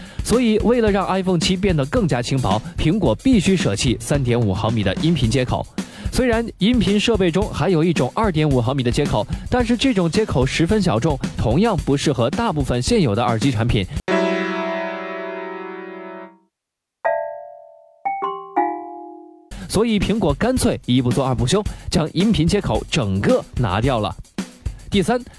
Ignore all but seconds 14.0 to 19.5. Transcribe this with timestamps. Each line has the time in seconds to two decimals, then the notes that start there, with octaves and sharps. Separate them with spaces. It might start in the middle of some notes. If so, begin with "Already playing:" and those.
14.08 F#3 G3 E4 E5
17.05 D5 E5 F5 A5
18.05 G5
18.22 G4 C6
18.56 D#4 F4 F5 F#5 G#5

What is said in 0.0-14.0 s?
所以，为了让 iPhone 七变得更加轻薄，苹果必须舍弃三点五毫米的音频接口。虽然音频设备中还有一种二点五毫米的接口，但是这种接口十分小众，同样不适合大部分现有的耳机产品，